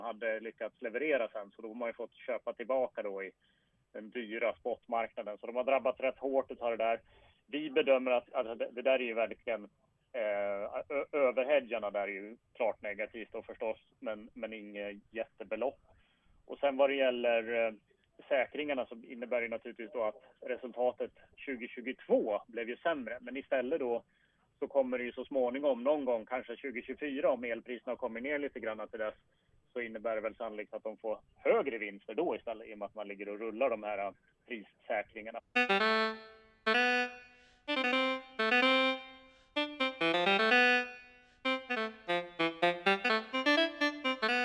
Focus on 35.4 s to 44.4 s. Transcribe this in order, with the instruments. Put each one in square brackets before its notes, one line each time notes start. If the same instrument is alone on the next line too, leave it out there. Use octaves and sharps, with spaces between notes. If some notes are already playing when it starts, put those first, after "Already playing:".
[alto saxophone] B3
G3
A3
A3
B3
D4
C4
B3
C4
A3
B3
C4
D4
C4
E3
F3
G3
A3
B3
C4
B3
A3
F3
E3
F3
G3
B3
A3
C4
D4
E4
D4
C4
A3
B3